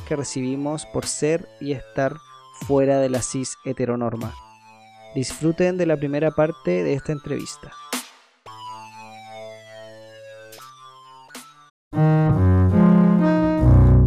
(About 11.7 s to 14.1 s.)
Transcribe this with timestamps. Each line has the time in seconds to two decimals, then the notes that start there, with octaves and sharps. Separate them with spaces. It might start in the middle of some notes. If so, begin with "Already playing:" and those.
11.95 D#3
12.33 F#2
12.72 F3 G#3
13.22 D#4
13.59 B1 F#2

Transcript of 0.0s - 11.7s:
que recibimos por ser y estar fuera de la cis heteronorma. Disfruten de la primera parte de esta entrevista.